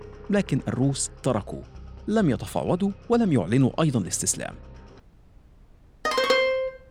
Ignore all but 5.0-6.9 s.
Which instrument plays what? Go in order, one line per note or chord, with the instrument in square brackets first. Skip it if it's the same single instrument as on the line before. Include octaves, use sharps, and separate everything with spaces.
[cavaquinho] D#5
C6
C5
C#6
C5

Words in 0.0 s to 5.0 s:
لكن الروس تركوه لم يتفاوضوا ولم يعلنوا أيضا الاستسلام.